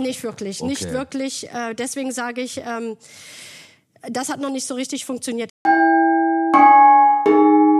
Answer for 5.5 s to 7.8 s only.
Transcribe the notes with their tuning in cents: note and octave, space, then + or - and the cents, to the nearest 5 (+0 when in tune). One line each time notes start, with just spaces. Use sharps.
E4 +0 G5 +35
D4 +0 G#5 +0 C#6 -20
D#4 -10 G#4 +0